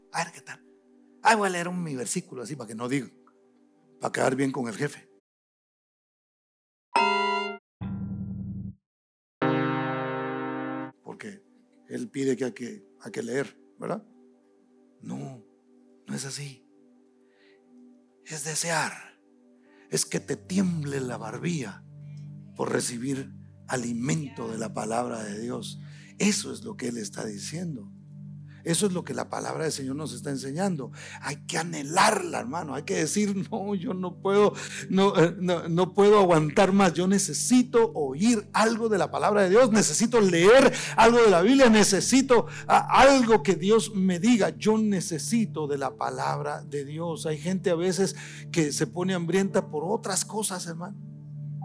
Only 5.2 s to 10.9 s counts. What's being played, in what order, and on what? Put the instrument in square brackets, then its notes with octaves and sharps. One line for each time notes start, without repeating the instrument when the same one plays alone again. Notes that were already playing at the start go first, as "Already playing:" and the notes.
[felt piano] G#3 G4 [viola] F5 [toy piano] A#5 [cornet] B5
[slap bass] A#1 F#2 D#3 G3
[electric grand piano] C3 D#3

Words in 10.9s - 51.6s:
Porque él pide que hay que, hay que leer, ¿verdad? No, no es así. Es desear. Es que te tiemble la barbilla por recibir alimento de la palabra de Dios. Eso es lo que Él está diciendo. Eso es lo que la palabra del Señor nos está enseñando. Hay que anhelarla, hermano. Hay que decir, no, yo no puedo, no, eh, no, puedo aguantar más. Yo necesito oír algo de la palabra de Dios. Necesito leer algo de la Biblia. Necesito ah, algo que Dios me diga. Yo necesito de la palabra de Dios. Hay gente a veces que se pone hambrienta por otras cosas, hermano.